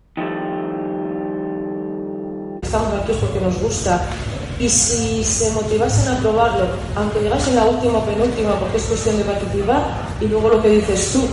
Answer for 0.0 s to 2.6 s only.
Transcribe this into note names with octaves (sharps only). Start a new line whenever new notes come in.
D#3 F3 G3 A3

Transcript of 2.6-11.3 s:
estamos aquí es porque nos gusta, y si se motivasen a probarlo, aunque llegasen la última o penúltima, porque es cuestión de participar, y luego lo que dices tú,